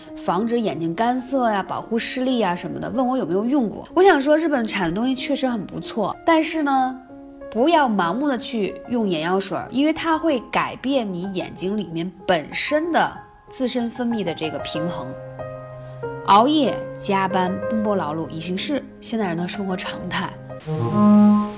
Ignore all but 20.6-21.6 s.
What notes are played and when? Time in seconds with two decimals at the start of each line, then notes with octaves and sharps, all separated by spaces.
20.67 D#3
20.77 A#2
20.88 G#3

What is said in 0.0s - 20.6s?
防止眼睛干涩呀，保护视力呀什么的，问我有没有用过。我想说，日本产的东西确实很不错，但是呢。不要盲目的去用眼药水，因为它会改变你眼睛里面本身的自身分泌的这个平衡。熬夜、加班、奔波劳碌已经是现代人的生活常态。